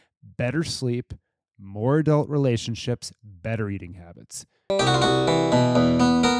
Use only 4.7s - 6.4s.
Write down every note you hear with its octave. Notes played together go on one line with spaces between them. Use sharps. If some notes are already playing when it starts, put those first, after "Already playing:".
Already playing: G3
C2 G4
F#4
F4
C2 F#4
E3
B2
E2
B3
B3 A#4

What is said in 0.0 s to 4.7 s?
better sleep, more adult relationships, better eating habits.